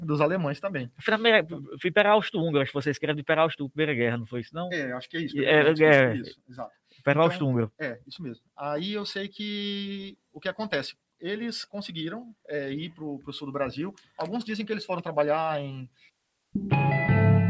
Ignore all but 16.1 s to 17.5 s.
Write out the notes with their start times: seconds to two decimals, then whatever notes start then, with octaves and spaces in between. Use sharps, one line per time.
16.55 G3
16.71 C#3 E3 G#5
16.91 E5
17.08 G#2 C#3 F3 A3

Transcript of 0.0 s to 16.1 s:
dos alemães também. Foi para Austro-Húngaro, acho que você escreve para Austro Primeira Guerra, não foi isso, não? É, acho que é isso. É, isso, é, isso, exato. Para Austro-Húngaro. Então, é, isso mesmo. Aí eu sei que o que acontece, eles conseguiram é, ir para o sul do Brasil. Alguns dizem que eles foram trabalhar em